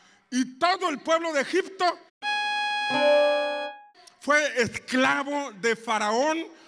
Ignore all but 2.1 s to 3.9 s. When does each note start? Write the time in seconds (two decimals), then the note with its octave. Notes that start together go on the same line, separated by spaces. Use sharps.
2.23 G#5
2.90 C4 D4